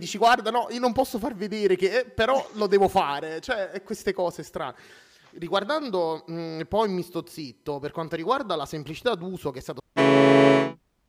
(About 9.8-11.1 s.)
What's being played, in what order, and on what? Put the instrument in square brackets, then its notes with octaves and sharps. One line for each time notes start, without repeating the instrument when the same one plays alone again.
[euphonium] C#3 [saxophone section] E3 F#3 A3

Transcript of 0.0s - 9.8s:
dici guarda no io non posso far vedere che eh, però lo devo fare. Cioè queste cose strane Riguardando, mh, poi mi sto zitto, per quanto riguarda la semplicità d'uso, che è stato